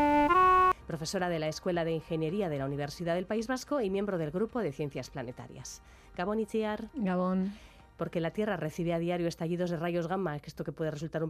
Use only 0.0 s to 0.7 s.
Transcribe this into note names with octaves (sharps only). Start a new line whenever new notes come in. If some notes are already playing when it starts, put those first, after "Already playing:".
Already playing: D4
F4
F#4